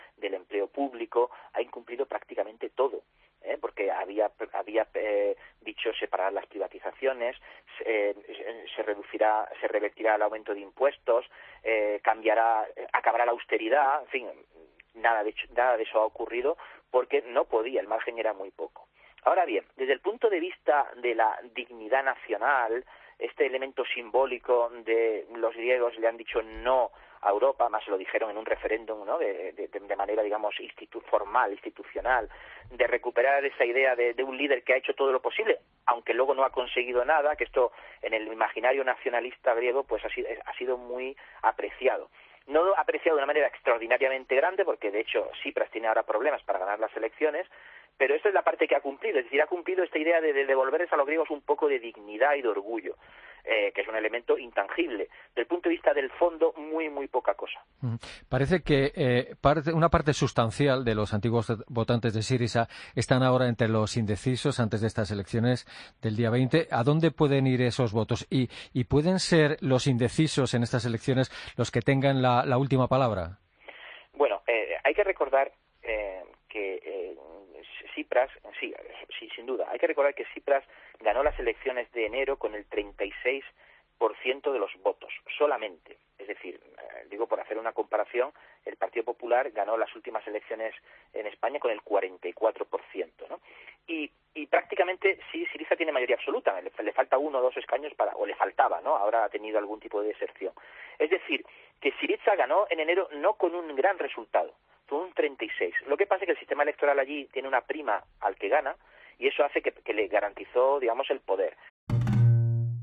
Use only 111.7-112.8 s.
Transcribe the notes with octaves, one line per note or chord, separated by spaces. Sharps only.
A#2
D3
B2
A2
A#2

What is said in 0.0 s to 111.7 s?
del empleo público, ha incumplido prácticamente todo. ¿eh? porque había, había eh, dicho separar las privatizaciones, eh, se reducirá, se revertirá el aumento de impuestos, eh, cambiará, acabará la austeridad, en fin, nada de, nada de eso ha ocurrido porque no podía, el margen era muy poco. Ahora bien, desde el punto de vista de la dignidad nacional, este elemento simbólico de los griegos le han dicho no a Europa, más lo dijeron en un referéndum ¿no? de, manera, digamos, formal, institucional, de recuperar esa idea de, de, un líder que ha hecho todo lo posible, aunque luego no ha conseguido nada, que esto en el imaginario nacionalista griego pues ha sido, ha sido muy apreciado no apreciado de una manera extraordinariamente grande, porque de hecho Cipras tiene ahora problemas para ganar las elecciones, pero esta es la parte que ha cumplido, es decir, ha cumplido esta idea de, devolverles a los griegos un poco de dignidad y de orgullo, eh, que es un elemento intangible. Desde el punto de vista del fondo, muy, muy poca cosa. Parece que eh, una parte sustancial de los antiguos votantes de Sirisa están ahora entre los indecisos antes de estas elecciones del día 20. ¿A dónde pueden ir esos votos? ¿Y, pueden ser los indecisos en estas elecciones los que tengan la, última palabra? Bueno, eh, hay que recordar que Cipras, sí, sí, sin duda. Hay que recordar que Cipras ganó las elecciones de enero con el 36% de los votos, solamente. Es decir, eh, digo por hacer una comparación, el Partido Popular ganó las últimas elecciones en España con el 44%, ¿no? Y, prácticamente sí, Siriza tiene mayoría absoluta, le, le, falta uno o dos escaños para, o le faltaba, ¿no? Ahora ha tenido algún tipo de deserción. Es decir, que Siriza ganó en enero no con un gran resultado, fue un 36. Lo que pasa es que el sistema electoral allí tiene una prima al que gana y eso hace que, le garantizó, digamos, el poder.